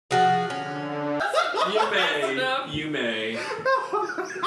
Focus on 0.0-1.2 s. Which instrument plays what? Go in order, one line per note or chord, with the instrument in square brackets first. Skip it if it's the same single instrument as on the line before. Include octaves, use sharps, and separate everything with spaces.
[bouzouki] F3 F#4 G#4
[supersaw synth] D3 [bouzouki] C#4